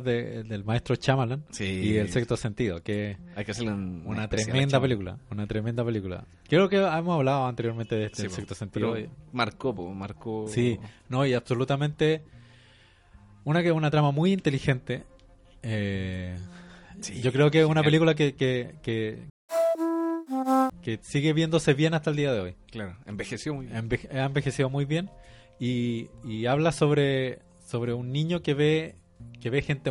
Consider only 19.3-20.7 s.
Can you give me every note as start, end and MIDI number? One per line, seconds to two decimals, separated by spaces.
19.51 19.77 76
19.78 20.16 64
20.28 20.43 60
20.45 20.64 60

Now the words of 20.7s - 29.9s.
que sigue viéndose bien hasta el día de hoy. Claro, envejeció muy bien. Enveje- ha envejecido muy bien y, y habla sobre, sobre un niño que ve que ve gente